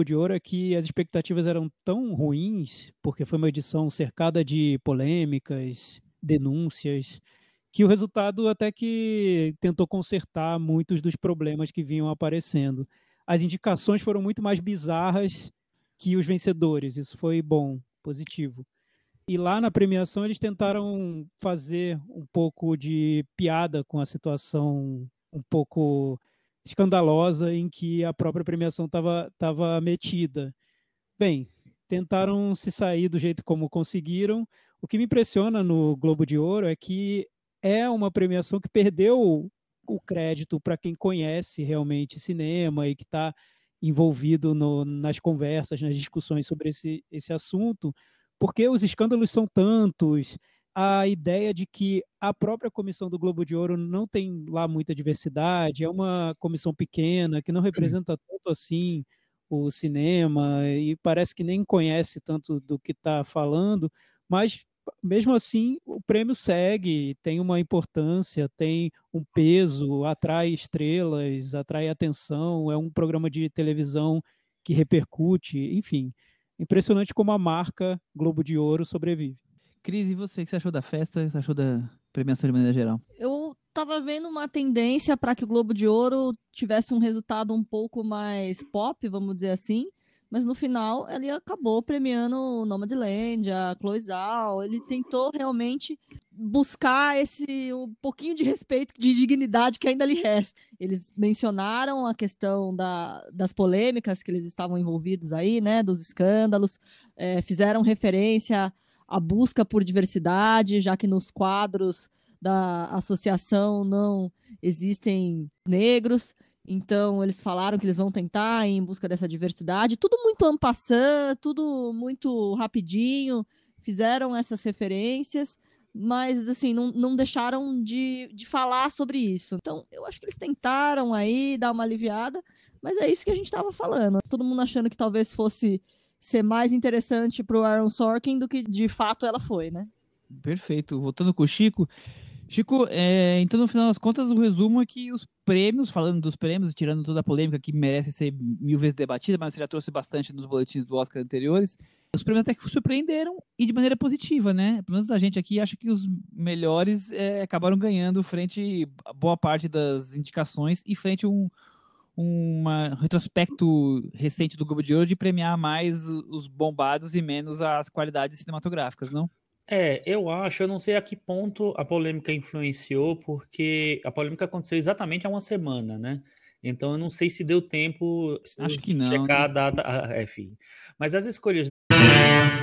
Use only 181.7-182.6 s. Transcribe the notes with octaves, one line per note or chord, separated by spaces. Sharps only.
E3
A#2
D3